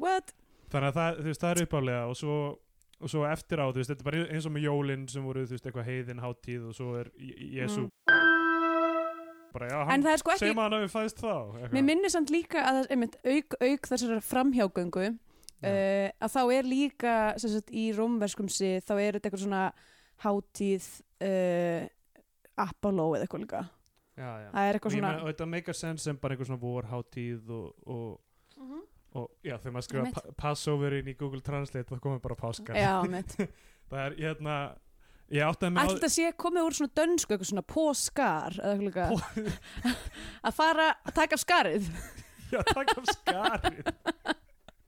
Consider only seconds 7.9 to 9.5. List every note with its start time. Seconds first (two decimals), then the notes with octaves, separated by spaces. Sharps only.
8.08 E4 E5 G6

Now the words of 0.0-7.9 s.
what? þannig að það, þú veist, það er uppálega og svo, og svo eftir á, þú veist, þetta er bara eins og með jólin sem voru, þú veist, eitthvað heiðin háttíð og svo er Jésu Mm.